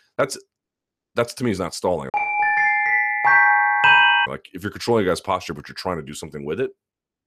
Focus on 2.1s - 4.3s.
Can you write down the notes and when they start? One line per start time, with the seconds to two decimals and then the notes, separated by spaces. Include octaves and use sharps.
2.14 G#5 D7
2.39 G#5 A6
2.57 A6 C7
2.86 B6
3.25 G#5 A#5 C#6 G6 B6
3.84 A#5 B5 G6 D#7 E7 F#7